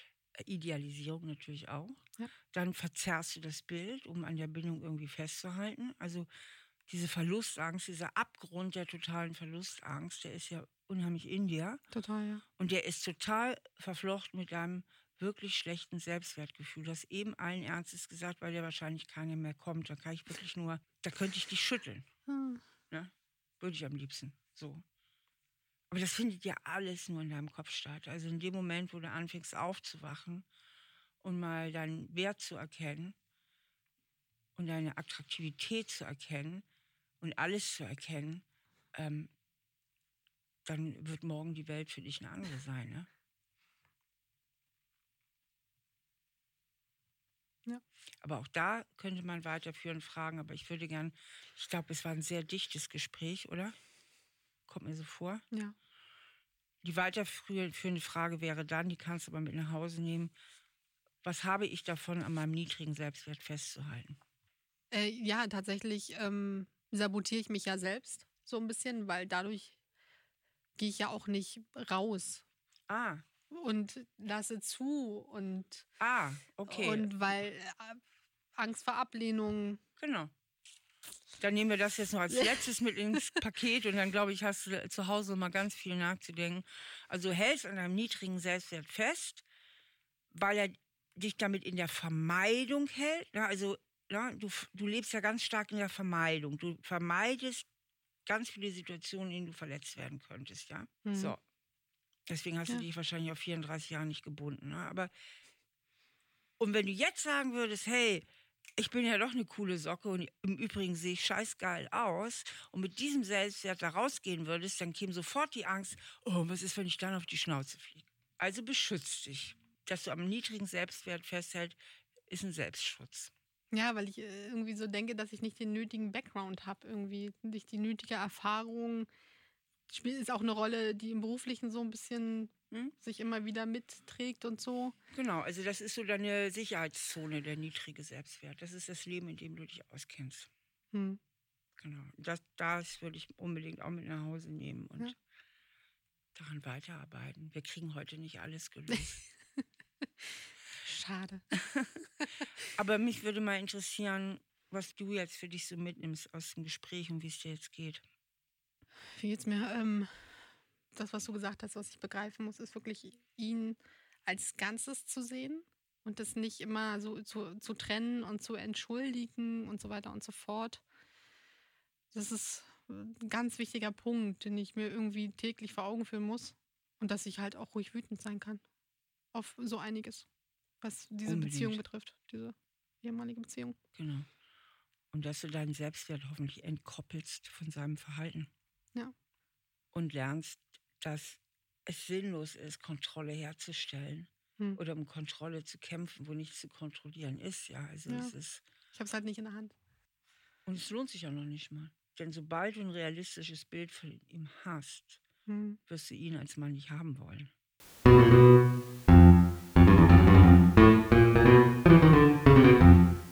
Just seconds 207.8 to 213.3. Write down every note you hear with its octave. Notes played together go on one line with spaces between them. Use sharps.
B2
A#2
B2
F2
F2
G2
E2
F2
F#2
G2
F#2
F2
A2
A#2
A#2
B2
F3
E3
D#3
D3
C#3
C3
B2
F2